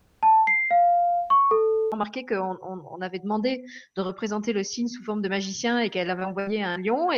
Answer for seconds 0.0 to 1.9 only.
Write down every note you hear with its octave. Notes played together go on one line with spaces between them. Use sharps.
A5
C7
F5
C#6
A4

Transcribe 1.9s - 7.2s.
remarquer qu'on on, on avait demandé de représenter le signe sous forme de magicien et qu'elle avait envoyé un lion et